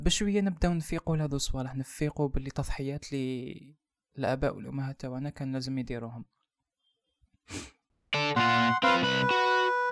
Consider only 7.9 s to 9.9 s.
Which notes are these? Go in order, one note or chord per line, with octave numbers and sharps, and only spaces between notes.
A4 D5
A#2 F4 F#5 C6
C4 F4 B4 F5 C6
C2 B4 B5
F#4